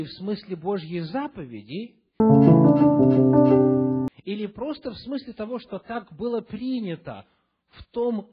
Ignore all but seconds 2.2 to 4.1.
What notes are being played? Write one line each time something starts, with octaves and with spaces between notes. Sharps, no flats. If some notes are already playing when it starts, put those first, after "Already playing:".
Already playing: A3
C#3
E3
D4
D4
C3
C3
D4
G4